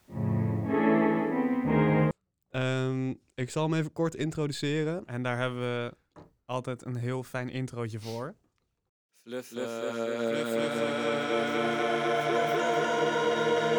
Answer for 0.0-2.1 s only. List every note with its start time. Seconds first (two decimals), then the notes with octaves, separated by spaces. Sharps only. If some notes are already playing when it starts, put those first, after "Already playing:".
0.13 F2 A2 C#3
0.68 E3 A3 C#4 D4 G#4 A4
1.29 B3 C4
1.66 D2 D#3 G#4 A#4 C5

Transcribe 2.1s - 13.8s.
Ehm, ik zal hem even kort introduceren. En daar hebben we altijd een heel fijn introotje voor. Ehm,